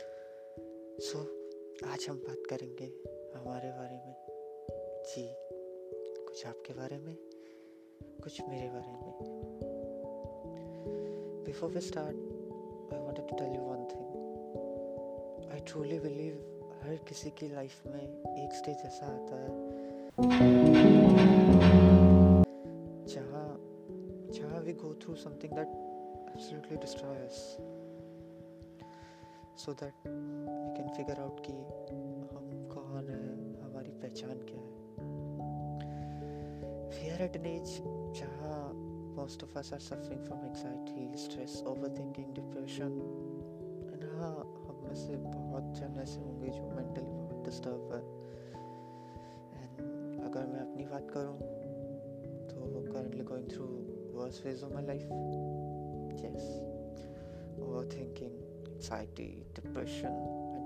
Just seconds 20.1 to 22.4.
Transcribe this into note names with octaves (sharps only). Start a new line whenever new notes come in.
B3
B2
D#3
G#3
F#3
F#3
F2
F#3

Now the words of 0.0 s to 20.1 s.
so आज हम बात करेंगे हमारे बारे में। जी, कुछ आपके बारे में, कुछ मेरे बारे में। Before we start I wanted to tell you one thing I truly believe हर किसी की लाइफ में एक स्टेज ऐसा आता है,